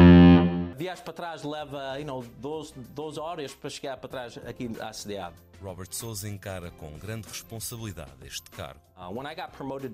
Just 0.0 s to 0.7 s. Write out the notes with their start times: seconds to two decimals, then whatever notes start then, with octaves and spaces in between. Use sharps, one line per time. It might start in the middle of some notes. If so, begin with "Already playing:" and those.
Already playing: F2